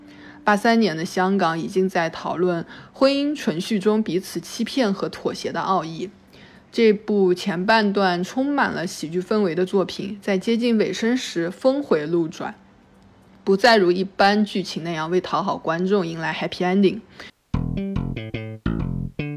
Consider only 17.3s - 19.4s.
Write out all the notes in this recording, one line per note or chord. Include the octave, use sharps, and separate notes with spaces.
E1
G3
F1
A2
A2
A1
F1
D3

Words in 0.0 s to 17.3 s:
八三年的香港已经在讨论婚姻存续中彼此欺骗和妥协的奥义。这部前半段充满了喜剧氛围的作品，在接近尾声时峰回路转，不再如一般剧情那样为讨好观众迎来 happy ending。